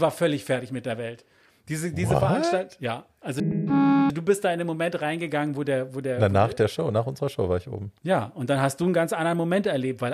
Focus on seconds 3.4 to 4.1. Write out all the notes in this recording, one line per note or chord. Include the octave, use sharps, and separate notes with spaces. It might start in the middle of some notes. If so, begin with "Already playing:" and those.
Already playing: D#3 E3 G3 G#3
E3 G#3
D#3 G3 C#4